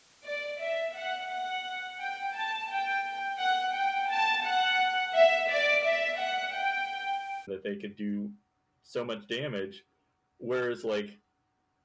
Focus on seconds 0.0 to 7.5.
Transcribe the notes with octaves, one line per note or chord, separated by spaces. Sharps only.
D5
E5
F#5
F#5
G5
A5
G5
F#5
G5
A5
F#5
E5
D5
E5
F#5
G5